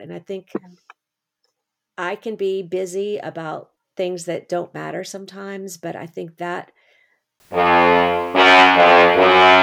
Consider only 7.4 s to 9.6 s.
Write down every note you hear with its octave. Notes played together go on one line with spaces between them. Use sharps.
F2
F#2
F2
F#2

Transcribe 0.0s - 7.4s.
And I think mm-hmm. I can be busy about things that don't matter sometimes, but I think that